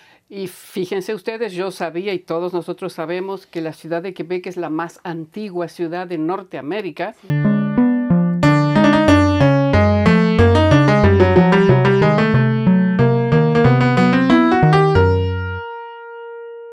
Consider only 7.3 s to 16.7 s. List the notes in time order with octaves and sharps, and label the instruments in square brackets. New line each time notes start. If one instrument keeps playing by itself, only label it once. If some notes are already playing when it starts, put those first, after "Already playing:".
Already playing: [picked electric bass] D3 [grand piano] D4
[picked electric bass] G#3
B3
F3
[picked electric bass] D3 [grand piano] D4
[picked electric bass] G#3 [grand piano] D#4
[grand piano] D4
D#4
[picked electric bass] F#2 [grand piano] D4
[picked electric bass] C#3 [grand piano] C#4
[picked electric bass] F#2 [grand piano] G#3
[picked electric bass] F3 [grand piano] A3
[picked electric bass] F#2 [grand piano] A#3
[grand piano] D#4
[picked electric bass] C#3 [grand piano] D4
[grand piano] G#3
[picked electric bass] F#2 [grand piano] G3
[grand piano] F#3
[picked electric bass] F3 [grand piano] F#3
[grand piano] G3
[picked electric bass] C3 [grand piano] F#3
[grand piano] G3
[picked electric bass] D#3 [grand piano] G#3
[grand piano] A3
[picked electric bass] C3 [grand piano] A3
[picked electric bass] F#3
[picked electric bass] C3 [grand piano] A#3
[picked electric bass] D#3 [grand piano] A#3
[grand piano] A#3
[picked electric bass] C3 [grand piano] B3
[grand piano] B3
[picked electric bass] F#3 [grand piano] B3
[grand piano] C4
[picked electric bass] B3 [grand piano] E4
[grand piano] F#4
[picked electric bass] D#3
[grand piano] G4
[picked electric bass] F#2 [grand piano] A#4